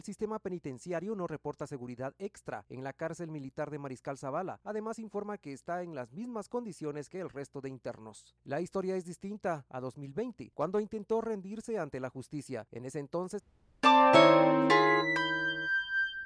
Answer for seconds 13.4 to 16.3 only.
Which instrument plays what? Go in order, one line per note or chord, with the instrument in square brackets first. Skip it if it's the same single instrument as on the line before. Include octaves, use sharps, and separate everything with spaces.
[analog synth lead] C4 [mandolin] D5 A5 D6
[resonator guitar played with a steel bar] D#3 E4 C#5
[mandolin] F4 G#4 [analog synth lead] B6
[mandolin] B5 [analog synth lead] G6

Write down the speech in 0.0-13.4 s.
sistema penitenciario no reporta seguridad extra en la cárcel militar de Mariscal Zavala. Además informa que está en las mismas condiciones que el resto de internos. La historia es distinta a 2020, cuando intentó rendirse ante la justicia. En ese entonces